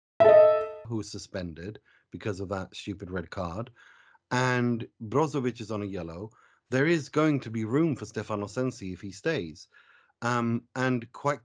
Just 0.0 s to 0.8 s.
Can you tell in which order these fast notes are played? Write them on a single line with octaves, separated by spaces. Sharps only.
E5 A4 D#5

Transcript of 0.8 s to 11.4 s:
who is suspended because of that stupid red card, and Brozovic is on a yellow. There is going to be room for Stefano Sensi if he stays. Um, and quite